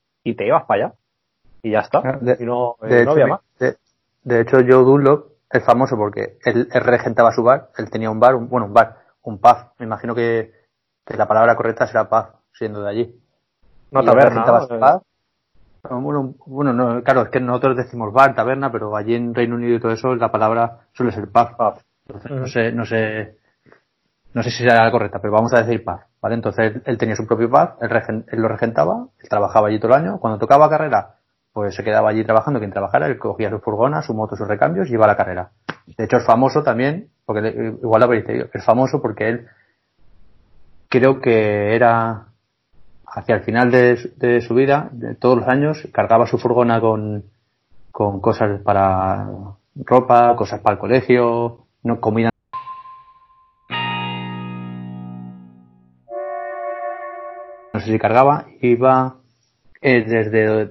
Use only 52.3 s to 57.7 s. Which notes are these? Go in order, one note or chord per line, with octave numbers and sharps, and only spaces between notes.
C6
B1 B2 G#4 A#4 A#5
F4 F#4 D5 F5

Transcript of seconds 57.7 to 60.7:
no sé si cargaba, iba eh, desde,